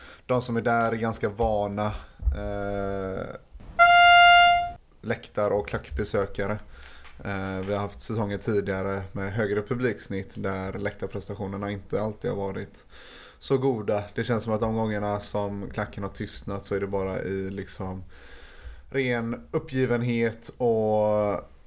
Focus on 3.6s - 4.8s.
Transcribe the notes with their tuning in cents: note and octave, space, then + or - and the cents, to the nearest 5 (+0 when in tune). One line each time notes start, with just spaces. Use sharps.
F5 +5